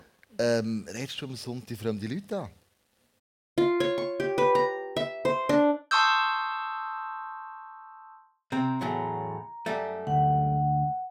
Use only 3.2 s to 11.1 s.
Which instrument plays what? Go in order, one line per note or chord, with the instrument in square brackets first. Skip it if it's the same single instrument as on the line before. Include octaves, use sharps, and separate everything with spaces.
[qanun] F4
C#5
C#6
G4
B4
A#5
E5
C5
D4
[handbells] A5 C6 C#6 D#6 E6 G6
[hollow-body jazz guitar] C3 C4 [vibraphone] A#5
[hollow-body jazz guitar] E2 A2 F#3
F#2 G3 A3
[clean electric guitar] D2 [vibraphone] F#5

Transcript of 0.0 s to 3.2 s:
ähm, redest du am Sonntag fremde Leute an?